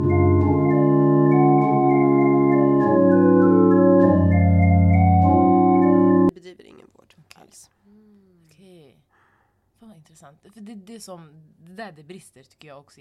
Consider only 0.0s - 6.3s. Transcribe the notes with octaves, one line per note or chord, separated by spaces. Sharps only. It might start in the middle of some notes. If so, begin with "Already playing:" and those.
Already playing: F#2 C#3 G#3 D4 F4
F5
D3 G#3 C#4 F4
D5
F#5
C#3 G#3 C#4 F4 F#5
F5
F5
D5
G#2 F#3 C#4 F4 C#5
B4
A4
C#5
F#2 F3 G#3 D5
F5
F5
F#5
G#2 F#3 C#4 F4
D5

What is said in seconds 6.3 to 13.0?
bedriver ingen vård Okej. alls. Mm. Okej. Fan vad intressant. För det, det, som, det där det brister tycker jag också